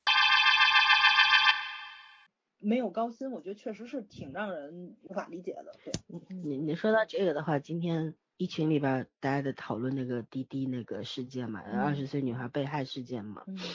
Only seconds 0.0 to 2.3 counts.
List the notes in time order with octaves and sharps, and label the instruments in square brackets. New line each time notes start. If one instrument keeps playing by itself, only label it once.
[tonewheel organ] G#5 A5 C6 D6 G6